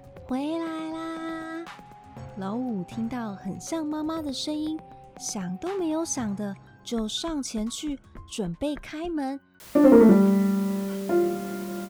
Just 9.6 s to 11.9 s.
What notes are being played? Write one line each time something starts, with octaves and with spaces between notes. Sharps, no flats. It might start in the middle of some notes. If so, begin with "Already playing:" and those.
D4
C4
A#3
A3
G3
F4